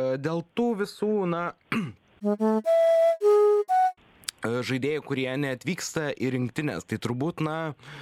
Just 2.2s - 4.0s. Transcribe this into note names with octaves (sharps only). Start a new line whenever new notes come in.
G#3
A3
E5
G#4
F#5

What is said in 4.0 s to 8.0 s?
žaidėjų, kurie neatvyksta į rinktinės. Tai turbūt, na,